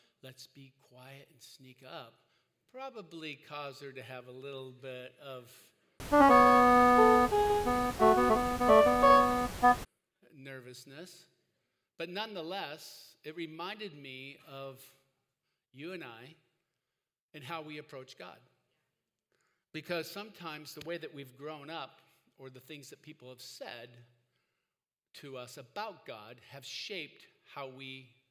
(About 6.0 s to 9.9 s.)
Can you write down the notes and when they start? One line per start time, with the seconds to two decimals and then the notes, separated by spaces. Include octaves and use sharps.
6.12 D4
6.20 C#4
6.29 B3 C#5
6.97 A4
7.32 G#4
7.66 B3
8.00 A3 F#4
8.17 B3
8.29 A3
8.35 B3
8.60 B3
8.68 A3 D5
8.86 B3
9.03 C#5
9.62 B3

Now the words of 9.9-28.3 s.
nervousness. But nonetheless, it reminded me of you and I and how we approach God. Because sometimes the way that we've grown up or the things that people have said to us about God have shaped how we